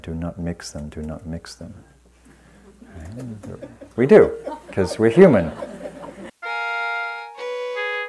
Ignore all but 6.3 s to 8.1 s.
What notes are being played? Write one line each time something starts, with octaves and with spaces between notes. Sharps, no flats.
A#4 F5 G#5
B4 C#5
G#4